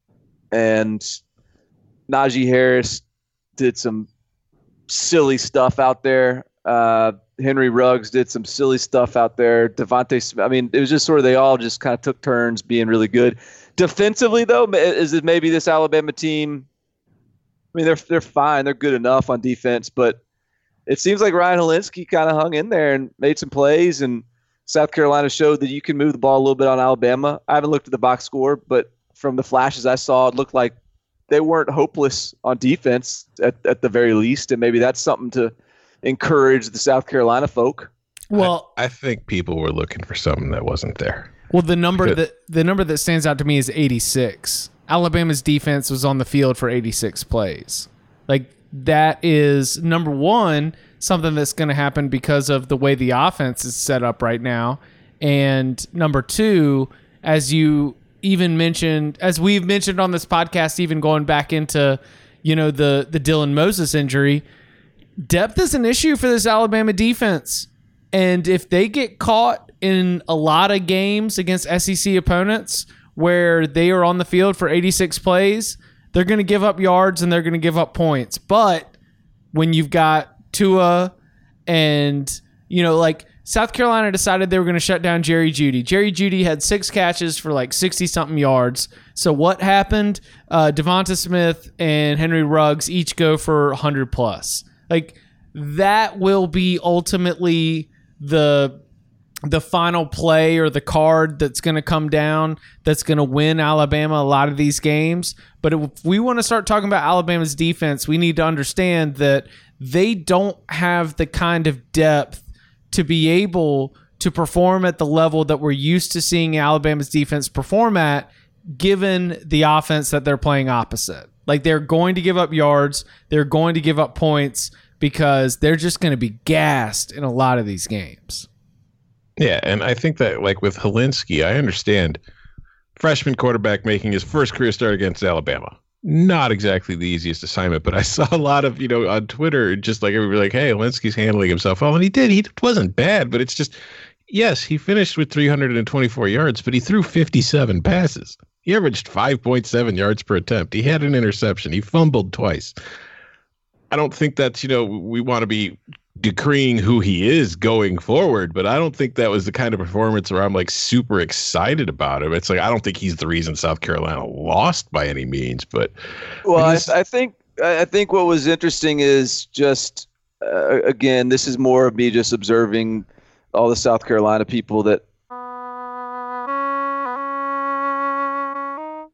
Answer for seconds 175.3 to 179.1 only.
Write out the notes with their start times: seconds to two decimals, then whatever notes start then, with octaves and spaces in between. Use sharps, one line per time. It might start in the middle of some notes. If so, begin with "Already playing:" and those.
Already playing: B3
176.47 C#4
177.06 B3
177.16 C#4
178.54 C#4
178.78 D#4